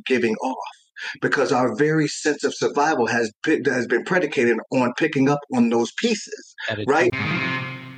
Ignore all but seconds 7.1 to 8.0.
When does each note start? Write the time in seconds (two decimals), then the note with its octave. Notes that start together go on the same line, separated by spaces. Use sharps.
7.13 C3
7.19 G#2
7.25 D#3
7.31 F3
7.37 C3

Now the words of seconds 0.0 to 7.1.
giving off because our very sense of survival has been, has been predicated on picking up on those pieces, right?